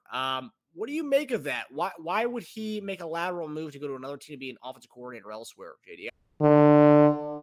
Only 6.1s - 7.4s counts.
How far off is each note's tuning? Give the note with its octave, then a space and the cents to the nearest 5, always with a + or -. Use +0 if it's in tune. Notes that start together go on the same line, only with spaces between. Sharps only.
D3 +20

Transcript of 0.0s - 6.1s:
Um, what do you make of that? Why why would he make a lateral move to go to another team to be an offensive coordinator elsewhere, JD?